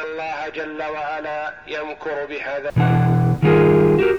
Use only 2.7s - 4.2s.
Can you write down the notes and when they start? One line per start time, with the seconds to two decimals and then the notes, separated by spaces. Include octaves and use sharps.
2.76 B2 E3 D4 F#5
3.42 D#3 G3 G#3 F4 G#4 A#4
3.99 F#4 G4 A#4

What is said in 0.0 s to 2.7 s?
الله جل وعلا يمكر بهذا